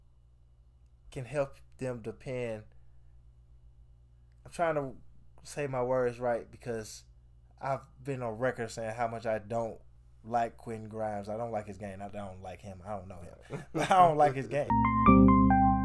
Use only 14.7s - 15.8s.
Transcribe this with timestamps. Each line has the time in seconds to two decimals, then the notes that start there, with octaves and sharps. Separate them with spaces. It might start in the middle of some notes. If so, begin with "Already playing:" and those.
Already playing: C2 A#2 A3 C4 A#5
14.85 C6
15.06 C2 A#2 G3 C4 D6
15.28 C6
15.50 G5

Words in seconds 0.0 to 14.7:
can help them depend. I'm trying to say my words right because I've been on record saying how much I don't like Quentin Grimes. I don't like his game. I don't like him. I don't know him. I don't like his game.